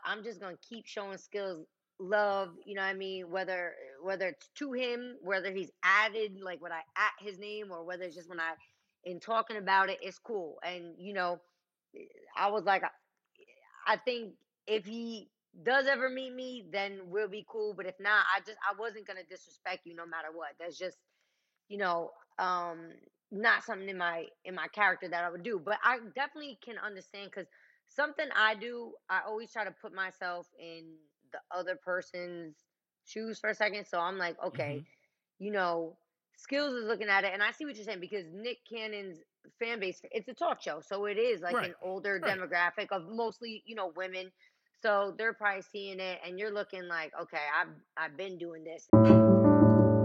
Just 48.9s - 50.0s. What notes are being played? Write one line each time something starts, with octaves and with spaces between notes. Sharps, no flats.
A2
A2
G3
D4
A2
A2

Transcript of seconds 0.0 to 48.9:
I'm just gonna keep showing Skillz love, you know I mean? Whether whether it's to him, whether he's added like when I at his name or whether it's just when I in talking about it, it's cool. And you know, I was like I think if he does ever meet me, then we'll be cool. But if not, I just I wasn't gonna disrespect you no matter what. That's just, you know, um not something in my in my character that I would do. But I definitely can understand because something I do, I always try to put myself in the other person's shoes for a second. So I'm like, okay, Mhm. you know, Skillz is looking at it, and I see what you're saying because Nick Cannon's fan base, it's a talk show, so it is like Right, an older right. demographic of mostly, you know, women. So they're probably seeing it, and you're looking like, okay, I've I've been doing this,